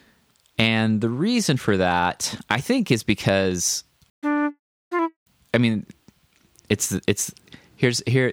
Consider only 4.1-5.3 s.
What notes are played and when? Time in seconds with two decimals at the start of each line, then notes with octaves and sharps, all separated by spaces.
4.23 D4
4.92 F4
4.99 E4